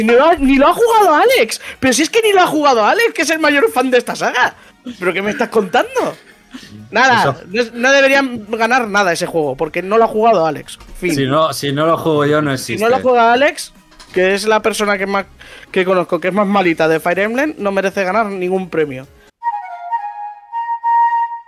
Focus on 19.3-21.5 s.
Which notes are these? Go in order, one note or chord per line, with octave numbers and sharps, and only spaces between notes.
A#5
G#5
F#5
F5
A#5
G#5
A#5
A#5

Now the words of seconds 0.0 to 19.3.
no, lo ha- ni lo ha jugado Alex. Pero si es que ni lo ha jugado Alex, que es el mayor fan de esta saga. ¿Pero qué me estás contando? Nada, no, no deberían ganar nada ese juego, porque no lo ha jugado Alex. Fin. Si no, si no lo juego yo, no Si existe. no lo juega Alex, que es la persona que más que conozco, que es más malita de Fire Emblem, no merece ganar ningún premio.